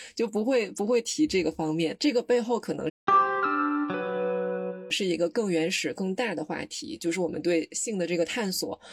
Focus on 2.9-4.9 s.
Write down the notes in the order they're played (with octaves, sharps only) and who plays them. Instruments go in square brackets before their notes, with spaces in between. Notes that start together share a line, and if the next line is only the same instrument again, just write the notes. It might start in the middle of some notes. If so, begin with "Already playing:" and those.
[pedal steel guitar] G4 C5 [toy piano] D6
[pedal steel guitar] D4 E6 F6
F#3 B4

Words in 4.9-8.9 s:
是一个更原始、更大的话题，就是我们对性的这个探索。